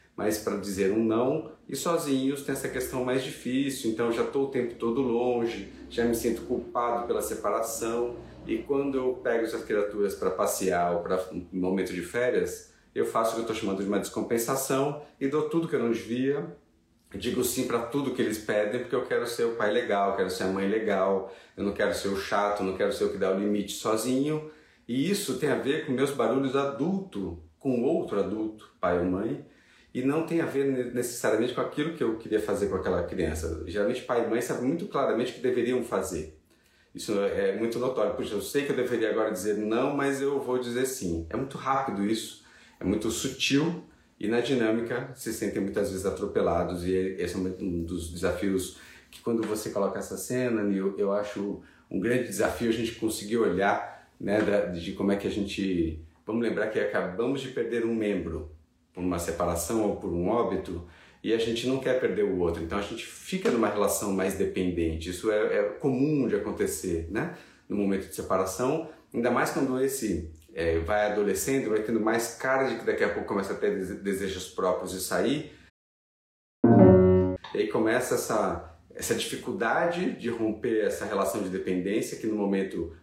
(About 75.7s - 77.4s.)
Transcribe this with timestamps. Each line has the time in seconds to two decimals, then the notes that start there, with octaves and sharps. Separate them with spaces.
76.64 A#2
76.71 G2
76.79 F#2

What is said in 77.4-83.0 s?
e aí começa essa essa dificuldade de romper essa relação de dependência, que no momento